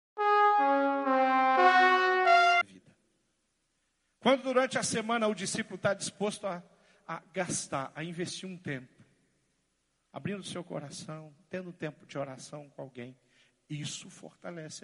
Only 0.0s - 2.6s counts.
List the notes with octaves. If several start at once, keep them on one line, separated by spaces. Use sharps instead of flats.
G#4
C#4
C4
F#4
F5